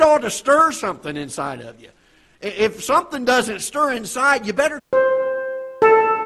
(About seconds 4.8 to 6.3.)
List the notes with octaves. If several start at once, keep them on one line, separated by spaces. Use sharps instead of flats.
C5
A4